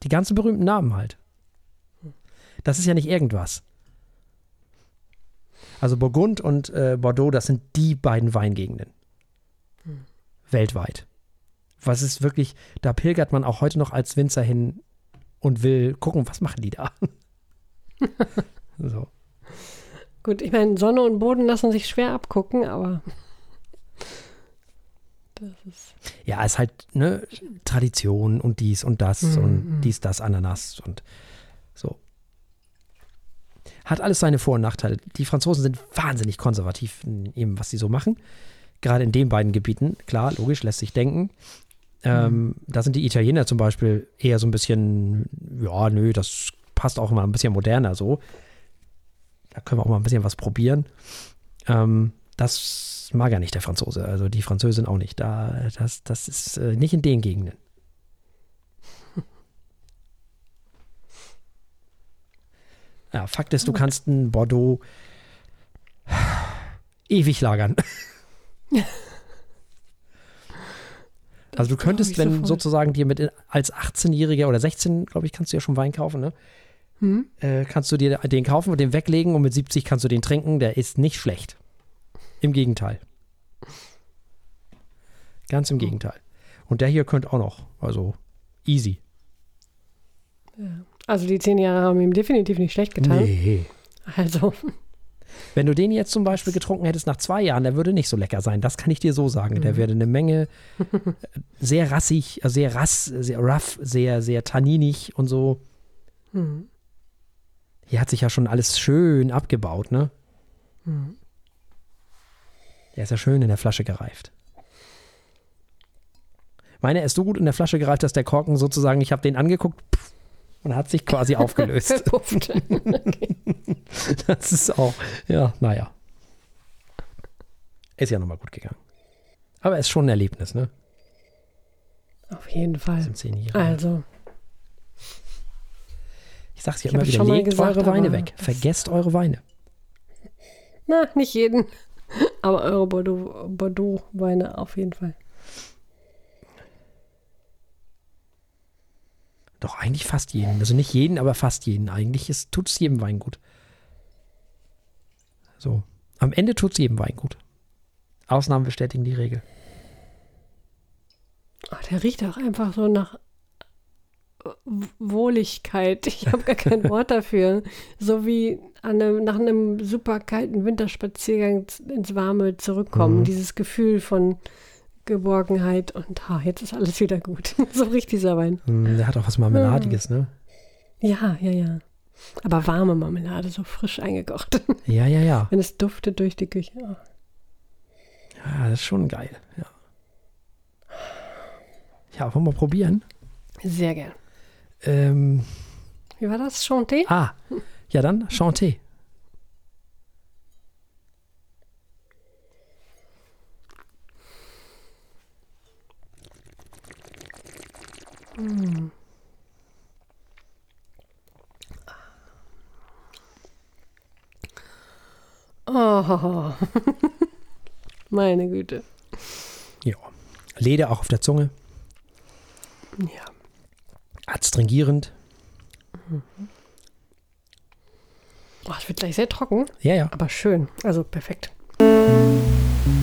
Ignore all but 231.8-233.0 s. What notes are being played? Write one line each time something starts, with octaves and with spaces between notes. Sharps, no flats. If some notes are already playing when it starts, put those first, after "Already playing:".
Already playing: A3 C#4
B2
B1
C#3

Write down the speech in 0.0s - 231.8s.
die ganzen berühmten Namen halt. Das ist ja nicht irgendwas. Also Burgund und äh, Bordeaux, das sind die beiden Weingegenden. Weltweit. Was ist wirklich, da pilgert man auch heute noch als Winzer hin, und will gucken, was machen die da. so. Gut, ich meine, Sonne und Boden lassen sich schwer abgucken, aber das ist. Ja, ist halt ne, Tradition und dies und das Mhm, und mhm. dies, das, Ananas und so. Hat alles seine Vor- und Nachteile. Die Franzosen sind wahnsinnig konservativ in dem, was sie so machen. Gerade in den beiden Gebieten, klar, logisch, lässt sich denken. Ähm, da sind die Italiener zum Beispiel eher so ein bisschen, ja, nö, das passt auch immer ein bisschen moderner so. Da können wir auch mal ein bisschen was probieren. Ähm, das mag ja nicht der Franzose, also die Französin auch nicht. Da, das, das ist äh, nicht in den Gegenden. Ja, Fakt ist, du kannst ein Bordeaux ewig lagern. Also du könntest, so wenn voll. sozusagen dir mit in- als 18-Jähriger oder 16, glaube ich, kannst du ja schon Wein kaufen, ne? Hm? Äh, kannst du dir den kaufen und den weglegen und mit 70 kannst du den trinken. Der ist nicht schlecht. Im Gegenteil. Ganz im Gegenteil. Und der hier könnte auch noch. Also easy. Also die zehn Jahre haben ihm definitiv nicht schlecht getan. Nee. Also, Wenn du den jetzt zum Beispiel getrunken hättest nach zwei Jahren, der würde nicht so lecker sein. Das kann ich dir so sagen. Der wäre eine Menge äh, sehr rassig, äh, sehr rass, sehr rough, sehr, sehr tanninig und so. hm. Hier hat sich ja schon alles schön abgebaut, ne? Hm. Der ist ja schön in der Flasche gereift. Meine, er ist so gut in der Flasche gereift, dass der Korken sozusagen, ich habe den angeguckt und hat sich quasi aufgelöst. verpufft. Das ist auch, ja, naja. Ist ja nochmal gut gegangen. Aber ist schon ein Erlebnis, ne? Auf jeden Fall. Zehn Jahre. Also, ich sag's ja ich immer wieder, legt gesagt, eure Weine weg. Vergesst eure Weine. na, nicht jeden. Aber eure Bordeaux- Bordeaux-Weine auf jeden Fall. Doch, eigentlich fast jeden. Also nicht jeden, aber fast jeden. Eigentlich tut es jedem Wein gut. So. Am Ende tut es jedem Wein gut. Ausnahmen bestätigen die Regel. Oh, der riecht auch einfach so nach Wohligkeit. Ich habe gar kein Wort dafür. So wie einem, nach einem super kalten Winterspaziergang ins Warme zurückkommen. Mhm. Dieses Gefühl von Geborgenheit und ah, jetzt ist alles wieder gut. so riecht dieser Wein. Hm, Der hat auch was Marmeladiges, ne? Ja, ja, ja. Aber warme Marmelade, so frisch eingekocht. Ja, ja, ja. Wenn es duftet durch die Küche. Oh. Ja, das ist schon geil. Ja, ja wollen wir probieren? Sehr gern. Ähm, Wie war das? Chanté? ah, ja dann, Chanté. Oh. Meine Güte. Ja. Leder auch auf der Zunge. Ja. Adstringierend. Oh, es wird gleich sehr trocken, Ja, ja. aber schön. Also perfekt.